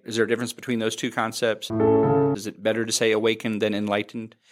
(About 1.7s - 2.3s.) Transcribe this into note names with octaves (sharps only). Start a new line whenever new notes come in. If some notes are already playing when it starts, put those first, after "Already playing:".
Already playing: A2
C#4 A4
C#3 A4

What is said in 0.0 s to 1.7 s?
Is there a difference between those two concepts?